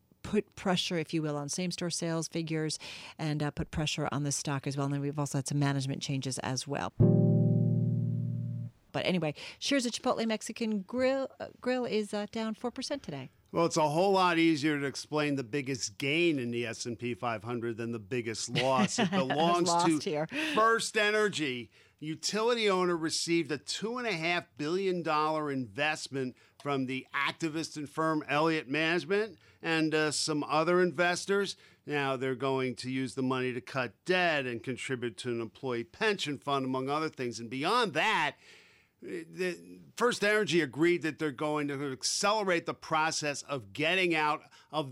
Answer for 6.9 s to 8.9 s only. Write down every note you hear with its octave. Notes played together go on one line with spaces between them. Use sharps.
A#2 D#3 F3 G3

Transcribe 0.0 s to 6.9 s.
put pressure, if you will, on same store sales figures and uh, put pressure on the stock as well. And then we've also had some management changes as well.